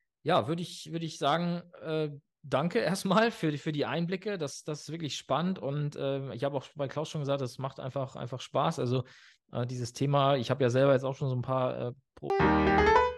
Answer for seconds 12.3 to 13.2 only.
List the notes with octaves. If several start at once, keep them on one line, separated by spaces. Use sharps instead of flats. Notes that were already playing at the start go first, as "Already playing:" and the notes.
Already playing: G4
D#2 D#3 G3
G4
G#4
A4
B4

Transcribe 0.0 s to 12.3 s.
ja, würde ich, würde ich sagen, äh, danke erstmal für, die, für die Einblicke. Das, das ist wirklich spannend und äh, ich habe auch bei Klaus schon gesagt, es macht einfach, einfach Spaß. Also äh, dieses Thema, ich habe ja selber jetzt auch schon so ein paar äh,